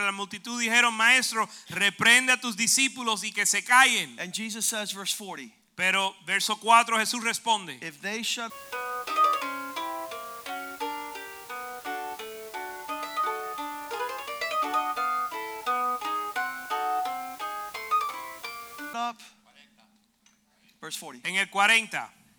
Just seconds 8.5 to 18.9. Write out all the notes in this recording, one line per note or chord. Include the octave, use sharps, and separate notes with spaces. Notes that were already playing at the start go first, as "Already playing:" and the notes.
Already playing: C#5
B3
D#4 G4 E5
D#5
D5
C#5
C#4 C5
E4 G4
A#3
C#4 F#4
D4 A#4
G4
B3
D4 F#4 A4
A3
D4 F#4
D4 D#5
E5
D#5
F#4 A4
D4
F4 G#4 A#4
B4
C5
C#5
A#3 D5
E5
D#5
D4 F#4 A4
D#5
B3 F5
E4 A4
B3
D#4 G#4
C4 F#5
D#4 F#4 A4
C4
D#4 G#4
A3 C6
D#6
D6
C4 E4 C#6
A#3 D6
D4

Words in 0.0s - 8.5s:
la multitud dijeron, maestro, reprende a tus discípulos y que se callen. And Jesus says, verse 40, Pero verso 4 Jesús responde, if they shut